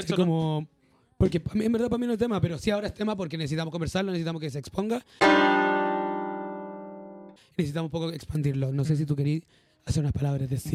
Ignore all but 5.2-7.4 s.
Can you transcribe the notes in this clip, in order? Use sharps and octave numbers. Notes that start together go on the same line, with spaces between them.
F3 G3 D4 D#4